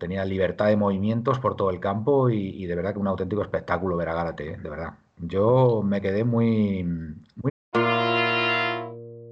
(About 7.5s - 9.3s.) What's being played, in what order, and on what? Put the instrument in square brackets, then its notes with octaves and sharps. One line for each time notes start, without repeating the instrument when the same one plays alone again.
[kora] A#2 [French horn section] F#3 E4 F4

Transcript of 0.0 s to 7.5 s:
tenía libertad de movimientos por todo el campo y, de verdad que un auténtico espectáculo ver a Garate, eh, de verdad. Yo me quedé muy, muy